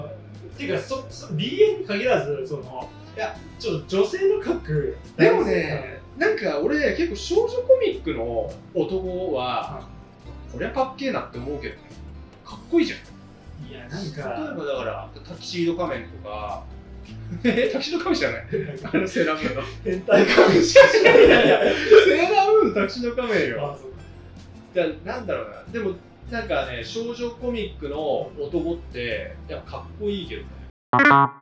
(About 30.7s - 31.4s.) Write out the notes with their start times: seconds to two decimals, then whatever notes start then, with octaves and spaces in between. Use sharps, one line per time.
30.93 B2
30.99 C#4
31.05 D4
31.11 C#3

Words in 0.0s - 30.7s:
っ ていうかそそ BL に限らずそのいやちょっと女性の書くでもね、なんか俺、結構少女コミックの男は、こりゃかっけえなって思うけどね、かっこいいじゃん。いやなん例えかばだから、タキシード仮面とか、え、タキシード仮面知らない？あのセーラームーンの。変態かもしれない。いやいやセーラームーンのタキシード仮面よ。だなんだろうな、でも、なんかね、少女コミックの男って、いや、かっこいいけどね。